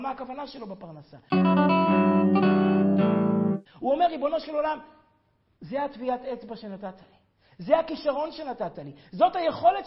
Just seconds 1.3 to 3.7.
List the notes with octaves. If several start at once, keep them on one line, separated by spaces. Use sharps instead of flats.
F#2 F#3 F#4
E4
D4
E4
G2 F#3
G4
G2 E3 G3 F#4
A2 E3 G3